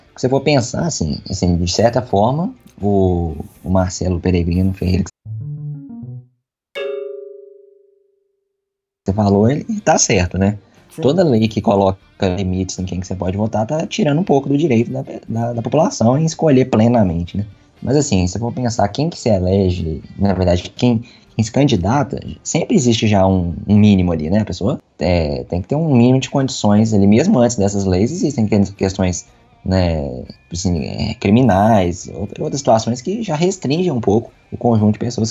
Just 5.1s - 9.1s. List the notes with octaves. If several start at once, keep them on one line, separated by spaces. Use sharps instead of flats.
A2
D3
D3
C#4
A#3
B2
G4 G#4 A#4 C#5 C#7